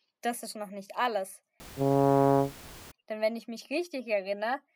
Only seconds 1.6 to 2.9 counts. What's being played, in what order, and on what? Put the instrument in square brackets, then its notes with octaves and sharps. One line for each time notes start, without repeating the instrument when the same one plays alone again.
[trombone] C#3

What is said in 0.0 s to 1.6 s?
das ist noch nicht alles.